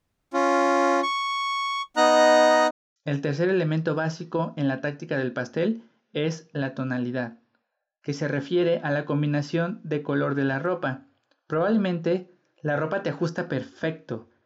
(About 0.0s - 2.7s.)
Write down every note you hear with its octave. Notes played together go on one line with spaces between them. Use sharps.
C#4 F4
C#6
B3 D#4 D#5 A#5 F#6